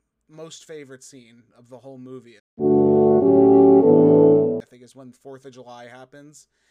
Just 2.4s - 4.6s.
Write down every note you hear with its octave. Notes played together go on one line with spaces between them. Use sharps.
G2 D3 A3 D4 F#4
A2 F#3 C#4 G4
A2 E3 B3 D4 A4